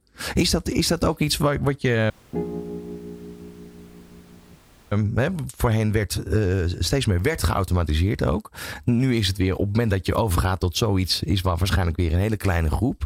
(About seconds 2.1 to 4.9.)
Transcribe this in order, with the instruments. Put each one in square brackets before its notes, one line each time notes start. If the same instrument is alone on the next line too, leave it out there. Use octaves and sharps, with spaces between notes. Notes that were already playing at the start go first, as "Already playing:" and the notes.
[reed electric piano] E2 F3 A#3 D4 F4 G#4